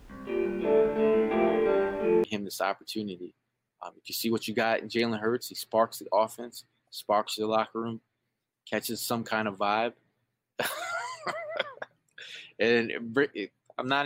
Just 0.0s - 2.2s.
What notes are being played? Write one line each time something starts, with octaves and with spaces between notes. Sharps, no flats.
C2
A#2 G3
G2
E3 A3 D4
D2
D3 A3
A2
F3 A#3 E4 G4
D3
G3 D4
G2
F3 A3